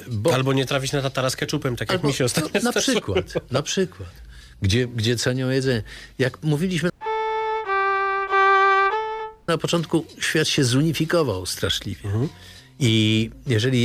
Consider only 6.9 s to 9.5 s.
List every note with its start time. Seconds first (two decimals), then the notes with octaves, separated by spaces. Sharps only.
7.03 A4
7.66 G4
8.29 G4
8.92 A4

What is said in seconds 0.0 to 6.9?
bo, Albo nie trafić na tatara z keczupem, tak jak Albo- mi się ostatnio no, Na przykład, na przykład. Gdzie, gdzie cenią jedzenie. Jak mówiliśmy